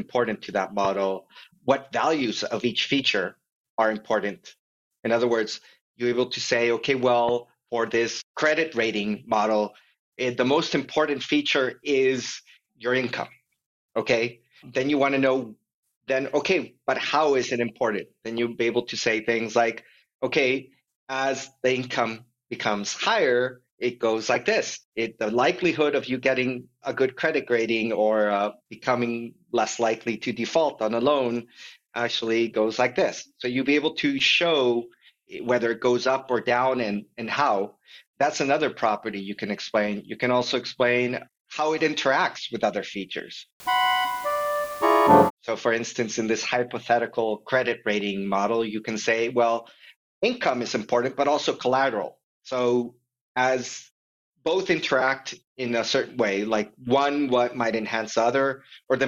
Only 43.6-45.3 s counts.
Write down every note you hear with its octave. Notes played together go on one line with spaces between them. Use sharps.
F#5 B5 C6
D5
E4 F4 G#4 D5 A#5 C#6
G2 C#3 F3 F#3 A3 D4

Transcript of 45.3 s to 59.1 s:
so for instance, in this hypothetical credit rating model, you can say, well, income is important, but also collateral. So as both interact in a certain way, like one what might enhance the other, or there